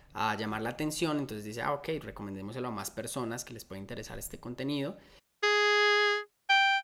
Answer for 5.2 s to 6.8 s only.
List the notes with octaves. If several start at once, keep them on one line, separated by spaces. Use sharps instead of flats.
G#4
G5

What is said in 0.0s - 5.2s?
a llamar la atención, entonces dice, ah, ok, recomendémoselo a más personas que les puede interesar este contenido